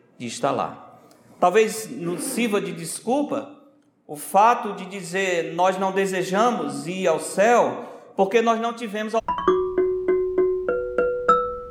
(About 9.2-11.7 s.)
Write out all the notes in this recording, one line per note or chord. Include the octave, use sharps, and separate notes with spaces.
B5
C#6
F#4 D6
F#4
F#4
F#4
B4
B4
B4 E6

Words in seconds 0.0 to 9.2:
de estar lá. Talvez nos sirva de desculpa o fato de dizer nós não desejamos ir ao céu porque nós não tivemos a